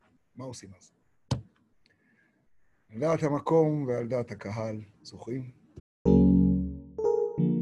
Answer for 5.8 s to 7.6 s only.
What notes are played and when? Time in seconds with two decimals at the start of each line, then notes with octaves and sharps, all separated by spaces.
6.05 D2 C#3 F#3 A#3 C#4 G#4 A#4
6.98 A4
7.04 G#4 A#4
7.38 D3 F3 A#3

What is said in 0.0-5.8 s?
מה עושים אז? על דעת המקום ועל דעת הקהל, זוכרים?